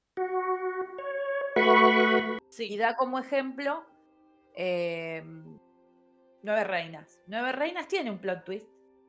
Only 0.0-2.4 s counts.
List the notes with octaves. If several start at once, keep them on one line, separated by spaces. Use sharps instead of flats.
F#4
C#5
A3 F#4 B4 B5 C#6